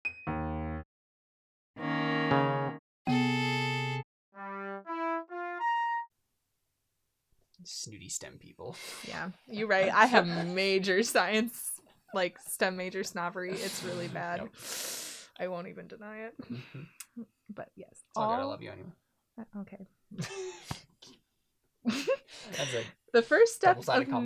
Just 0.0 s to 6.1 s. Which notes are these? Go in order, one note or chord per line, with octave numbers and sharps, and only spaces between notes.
D#7
D#2
D#3 A#3 C#4
C#3
C3 B3 G#4 A4
G3
E4
F4
A#5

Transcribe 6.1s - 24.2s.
Snooty STEM people. Yeah, you're right. I have major science, like STEM major snobbery. It's really bad. I won't even deny it. Mhm. But yes. It's all good. I love you anyway. Okay. That's a The first step of compliment.